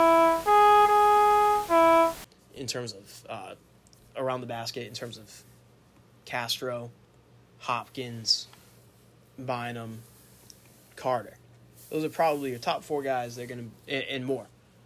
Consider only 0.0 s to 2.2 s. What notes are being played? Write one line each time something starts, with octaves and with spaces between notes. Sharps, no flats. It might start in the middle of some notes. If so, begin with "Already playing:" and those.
Already playing: E4
G#4
G#4
E4